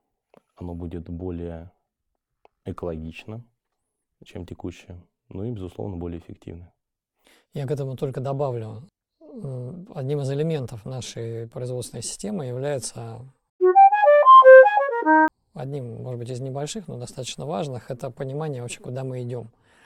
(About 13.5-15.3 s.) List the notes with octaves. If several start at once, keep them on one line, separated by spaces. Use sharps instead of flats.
F#4
G5
G#5
D5
C6
C5
G#5
C#5
A#4
D#4